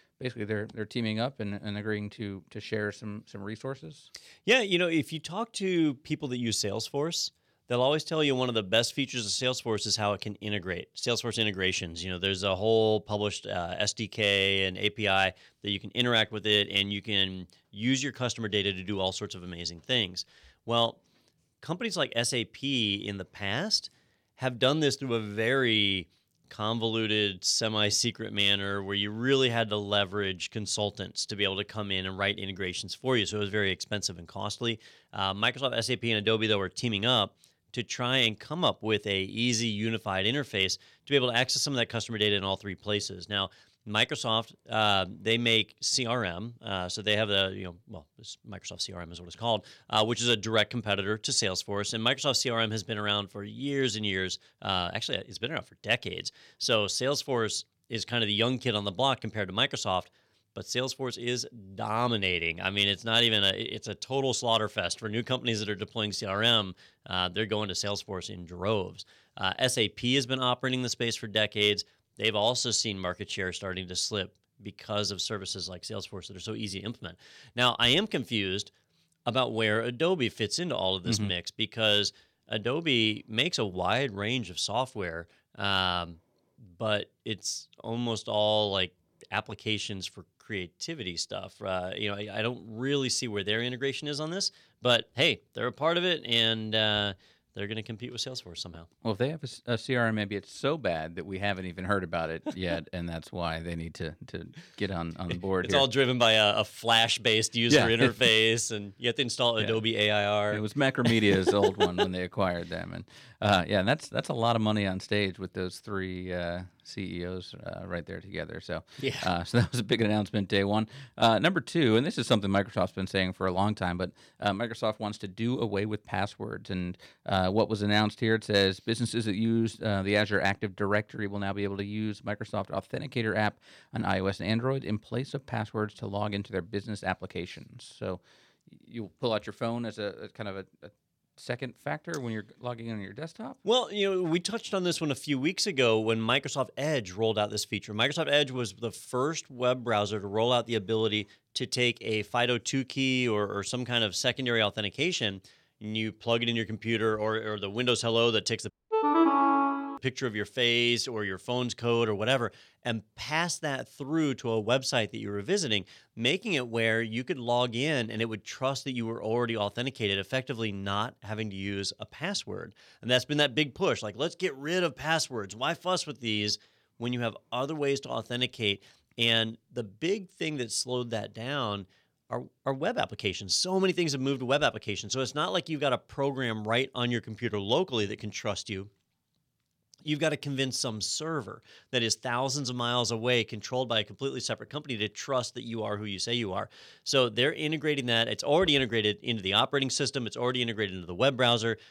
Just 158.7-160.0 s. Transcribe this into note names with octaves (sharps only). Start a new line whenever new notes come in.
A4
D4
E4
C#4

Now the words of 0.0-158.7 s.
basically they're they're teaming up and, and agreeing to to share some some resources. Yeah, you know, if you talk to people that use Salesforce, they'll always tell you one of the best features of Salesforce is how it can integrate. Salesforce integrations, you know, there's a whole published uh, SDK and API that you can interact with it and you can use your customer data to do all sorts of amazing things. Well, companies like SAP in the past have done this through a very convoluted, semi secret manner where you really had to leverage consultants to be able to come in and write integrations for you. So it was very expensive and costly. Uh, Microsoft, SAP, and Adobe, though, were teaming up to try and come up with a easy unified interface to be able to access some of that customer data in all three places. Now, Microsoft, uh, they make CRM, uh, so they have a you know well, Microsoft CRM is what it's called, uh, which is a direct competitor to Salesforce. And Microsoft CRM has been around for years and years. Uh, actually, it's been around for decades. So Salesforce is kind of the young kid on the block compared to Microsoft. But Salesforce is dominating. I mean, it's not even a it's a total slaughter fest for new companies that are deploying CRM. Uh, they're going to Salesforce in droves. Uh, SAP has been operating the space for decades. They've also seen market share starting to slip because of services like Salesforce that are so easy to implement. Now, I am confused about where Adobe fits into all of this mm-hmm. mix because Adobe makes a wide range of software, um, but it's almost all like applications for creativity stuff. Uh, you know, I, I, don't really see where their integration is on this, but hey, they're a part of it, and uh, they're going to compete with Salesforce somehow. Well, if they have a, a, CRM, maybe it's so bad that we haven't even heard about it yet, and that's why they need to, to get on, on the board. it's here. all driven by a, a Flash based user yeah. interface, and you have to install yeah. Adobe AIR. It was Macromedia's old one when they acquired them, and uh, yeah, and that's that's a lot of money on stage with those three uh, CEOs uh, right there together. So Yeah. uh, so that was a big announcement day one. Uh, number two, and this is something Microsoft's been saying for a long time, but uh, Microsoft wants to do away with passwords. And uh, what was announced here, it says businesses that use uh, the Azure Active Directory will now be able to use Microsoft Authenticator app on iOS and Android in place of passwords to log into their business applications. So you pull out your phone as a, a kind of a, a second factor when you're logging in on your desktop. Well, you know, we touched on this one a few weeks ago when Microsoft Edge rolled out this feature. Microsoft Edge was the first web browser to roll out the ability to take a FIDO2 key or, or some kind of secondary authentication and you plug it in your computer or, or the Windows Hello that takes the